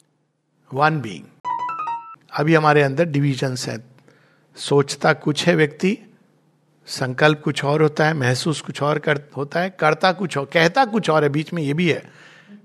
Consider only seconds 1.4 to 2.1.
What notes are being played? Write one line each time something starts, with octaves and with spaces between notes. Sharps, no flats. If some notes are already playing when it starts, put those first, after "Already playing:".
B5
A#5
B5
E6
D#6
A#5